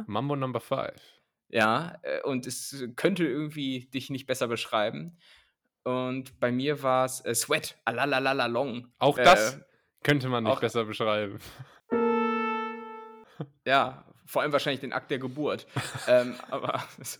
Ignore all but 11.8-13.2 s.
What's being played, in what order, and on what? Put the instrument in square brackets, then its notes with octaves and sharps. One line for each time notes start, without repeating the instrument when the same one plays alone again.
[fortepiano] A#3 [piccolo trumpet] A4